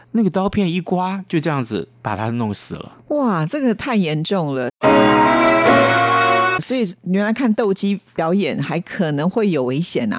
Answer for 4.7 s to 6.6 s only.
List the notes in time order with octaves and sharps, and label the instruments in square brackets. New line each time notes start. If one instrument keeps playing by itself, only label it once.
[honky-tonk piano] C#2 B2 G#3 C#4 [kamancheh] D#4
[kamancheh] E4
[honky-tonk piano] A#2 A#3 C#4 [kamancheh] F#4
[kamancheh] F#4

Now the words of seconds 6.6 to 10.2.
所以原来看斗鸡表演还可能会有危险啊。